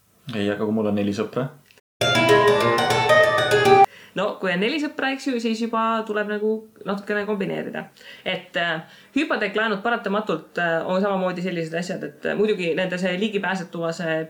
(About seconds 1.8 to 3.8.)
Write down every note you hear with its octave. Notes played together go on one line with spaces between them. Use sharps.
F5
E4
G#3
D4
A#2
F#5
A4
D#5
D5
F#5
G#4
G4